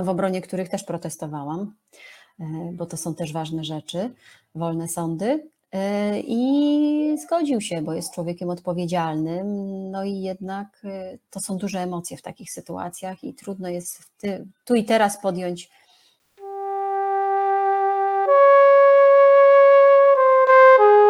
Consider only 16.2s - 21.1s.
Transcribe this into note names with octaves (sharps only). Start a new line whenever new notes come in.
G4
C#5
C5
C5
G#4